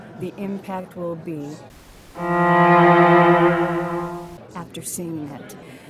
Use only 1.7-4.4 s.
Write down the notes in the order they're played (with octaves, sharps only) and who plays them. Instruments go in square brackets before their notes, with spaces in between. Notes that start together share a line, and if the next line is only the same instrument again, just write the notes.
[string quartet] E3 F3 E4